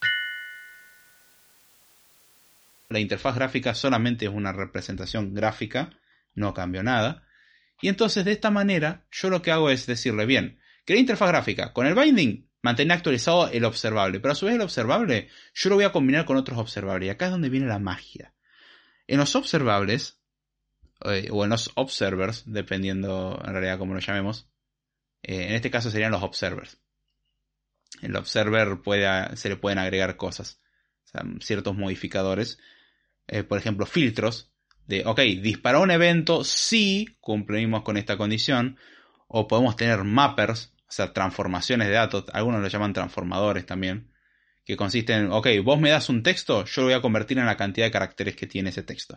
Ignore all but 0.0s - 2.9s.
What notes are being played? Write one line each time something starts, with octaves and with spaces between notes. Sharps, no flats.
F#6 A6 A#6 C7 F#7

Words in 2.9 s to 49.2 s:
La interfaz gráfica solamente es una representación gráfica. No cambió nada. Y entonces de esta manera yo lo que hago es decirle, bien, crea interfaz gráfica. Con el binding mantener actualizado el observable. Pero a su vez el observable yo lo voy a combinar con otros observables. Y acá es donde viene la magia. En los observables, eh, o en los observers, dependiendo en realidad cómo lo llamemos, eh, en este caso serían los observers. El observer puede, se le pueden agregar cosas, ciertos modificadores. Eh, por ejemplo, filtros de, ok, disparó un evento si cumplimos con esta condición. O podemos tener mappers, o sea, transformaciones de datos, algunos lo llaman transformadores también, que consisten en, ok, vos me das un texto, yo lo voy a convertir en la cantidad de caracteres que tiene ese texto.